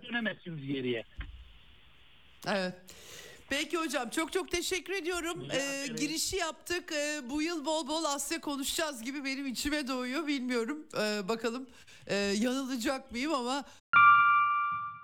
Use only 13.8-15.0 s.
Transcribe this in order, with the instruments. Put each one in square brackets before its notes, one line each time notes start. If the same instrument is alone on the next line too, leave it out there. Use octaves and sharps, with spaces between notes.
[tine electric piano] D6 F6